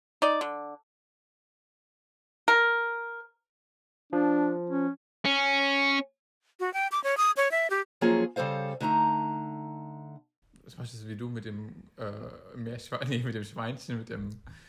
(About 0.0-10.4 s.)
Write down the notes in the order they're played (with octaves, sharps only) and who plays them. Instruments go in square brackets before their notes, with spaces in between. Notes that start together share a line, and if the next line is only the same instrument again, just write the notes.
[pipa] D#4 D5
D3
A#4
[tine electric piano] F3 [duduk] D4
[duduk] C#4
[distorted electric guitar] C#4
[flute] F#4
G5
D6
C#5
D#6
C#5
E5
G4
[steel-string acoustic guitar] F3 F#3 A#3 C#4 F4 G#4
C#3 G3 A4 C5 F5
D3 A3 D#4 A5 A#5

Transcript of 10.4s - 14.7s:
zum Beispiel wie du mit dem äh, Meerschwein, nee, mit dem Schweinchen, mit dem